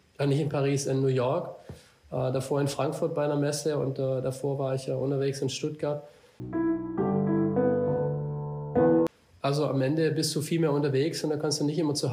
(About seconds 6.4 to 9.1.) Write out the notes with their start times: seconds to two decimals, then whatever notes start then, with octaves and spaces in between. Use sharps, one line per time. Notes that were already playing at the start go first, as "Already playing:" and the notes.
Already playing: B1 B2
6.53 E4
6.98 G1 G2 D3 G4
7.27 E4
7.56 B3
7.87 D2 D3
8.75 E1 E2 E3 B3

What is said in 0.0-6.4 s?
äh, nicht in Paris, in New York, davor in Frankfurt bei einer Messe und davor war ich ja unterwegs in Stuttgart.